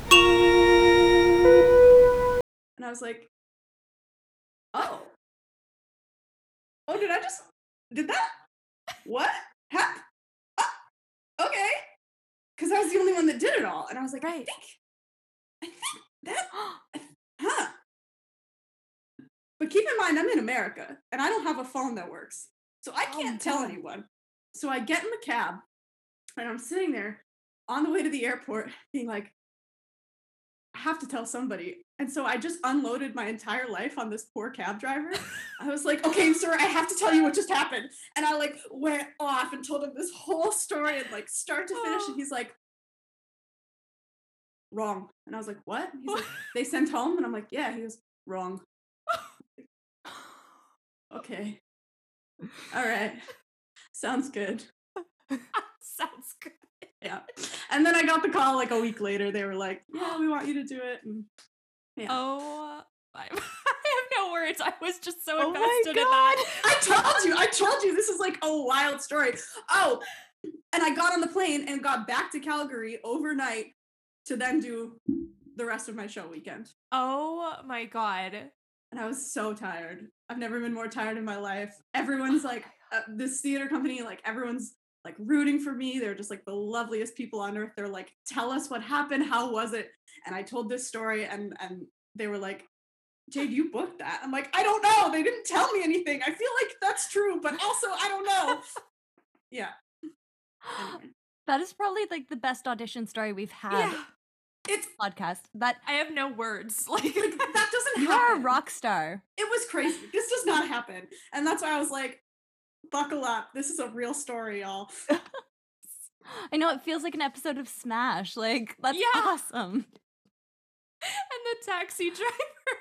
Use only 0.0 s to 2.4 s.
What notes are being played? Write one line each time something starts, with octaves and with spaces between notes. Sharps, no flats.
F4 A#4 C#6 A#6 E7 F7
B4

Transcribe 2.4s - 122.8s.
And I was like, oh. Oh, did I just, did that? What? Hap? Oh, okay. Because I was the only one that did it all. And I was like, right. I think, I think that, huh. But keep in mind, I'm in America and I don't have a phone that works. So I oh, can't oh, tell anyone. So I get in the cab and I'm sitting there on the way to the airport being like, I have to tell somebody. And so I just unloaded my entire life on this poor cab driver. I was like, okay, sir, I have to tell you what just happened. And I like went off and told him this whole story and like start to finish. And oh. he's like, wrong. And I was like, what? He's like, they sent home. And I'm like, yeah. He was wrong. okay. All right. Sounds good. Sounds good. Yeah. And then I got the call like a week later. They were like, yeah, we want you to do it. And yeah. Oh, I have no words. I was just so oh invested in that. I told you. I told you this is like a wild story. Oh, and I got on the plane and got back to Calgary overnight to then do the rest of my show weekend. Oh my god. And I was so tired. I've never been more tired in my life. Everyone's like, uh, this theater company, like everyone's like rooting for me. They're just like the loveliest people on earth. They're like, tell us what happened. How was it? And I told this story and and they were like, Jade, you booked that. I'm like, I don't know. They didn't tell me anything. I feel like that's true, but also I don't know. yeah. Anyway. That is probably like the best audition story we've had. Yeah. It's podcast. That I have no words. Like, like that doesn't happen. you happen. are a rock star. It was crazy. This does not happen. And that's why I was like, buckle up. This is a real story, y'all. I know it feels like an episode of Smash. Like that's yeah. awesome. And the taxi driver.